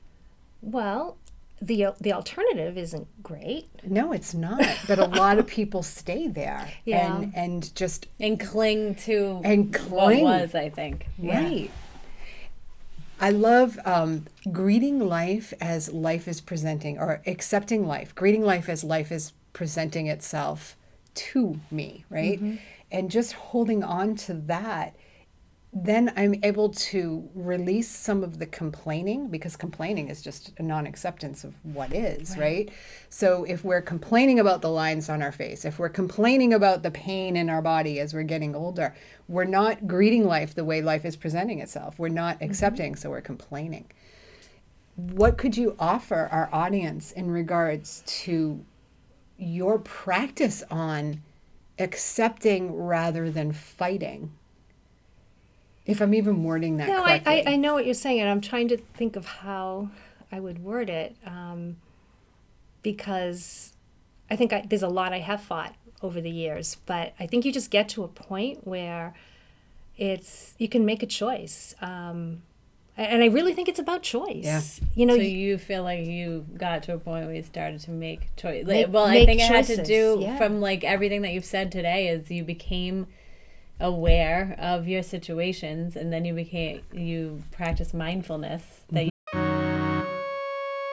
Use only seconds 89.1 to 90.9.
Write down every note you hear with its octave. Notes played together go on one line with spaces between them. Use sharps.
D#5
F#2 D#3 F#3 C#5
C#5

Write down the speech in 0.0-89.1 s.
Well, the the alternative isn't great. No, it's not. But a lot of people stay there Yeah. and and just And cling to And what cling. was, I think. Yeah. I love um, greeting life as life is presenting, or accepting life, greeting life as life is presenting itself to me, right? And just holding on to that then I'm able to release some of the complaining because complaining is just a non acceptance of what is, right. So if we're complaining about the lines on our face, if we're complaining about the pain in our body as we're getting older, we're not greeting life the way life is presenting itself. We're not mm-hmm. accepting, so we're complaining. What could you offer our audience in regards to your practice on accepting rather than fighting? If I'm even wording that No, I, correctly. I, I know what you're saying, and I'm trying to think of how I would word it um, because I think I, there's a lot I have fought over the years, but I think you just get to a point where it's you can make a choice. Um, and I really think it's about choice. Yeah. You know, So you- you feel like you got to a point where you started to make choice. Make- well, I make think it had to do yeah. from like everything that you've said today is you became aware of your situations and then you became you practiced mindfulness that Mm-hmm.